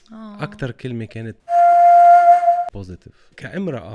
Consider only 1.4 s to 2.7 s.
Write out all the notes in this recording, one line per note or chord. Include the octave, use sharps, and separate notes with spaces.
F5